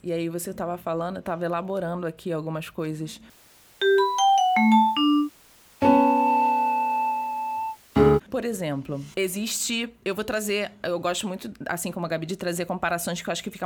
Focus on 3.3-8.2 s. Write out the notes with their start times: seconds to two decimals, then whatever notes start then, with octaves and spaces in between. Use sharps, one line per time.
3.82 G4
3.98 B5
4.18 G5
4.38 F#5
4.56 A3
4.72 A5
4.97 D4
5.82 B3 C#4 A5
7.96 D2 D3 G#4